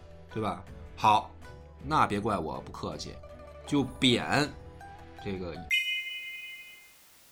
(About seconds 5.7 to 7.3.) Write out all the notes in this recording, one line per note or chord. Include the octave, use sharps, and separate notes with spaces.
C7 D#7 F#7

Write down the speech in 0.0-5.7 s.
对吧？好，那别怪我不客气，就贬这个